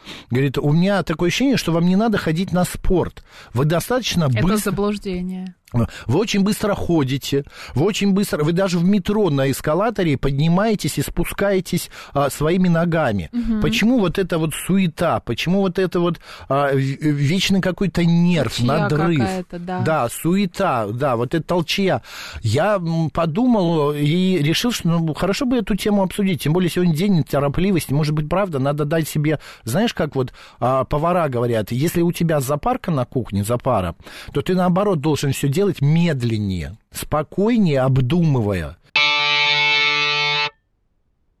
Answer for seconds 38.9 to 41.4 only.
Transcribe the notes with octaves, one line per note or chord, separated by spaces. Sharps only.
A4 D5